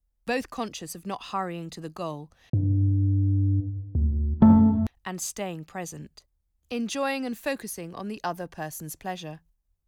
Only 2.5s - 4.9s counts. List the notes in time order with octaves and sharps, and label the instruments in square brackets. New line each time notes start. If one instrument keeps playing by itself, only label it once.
[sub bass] G2
D2
[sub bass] F#2 [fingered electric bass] A3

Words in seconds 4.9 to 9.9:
and staying present, enjoying and focusing on the other person's pleasure.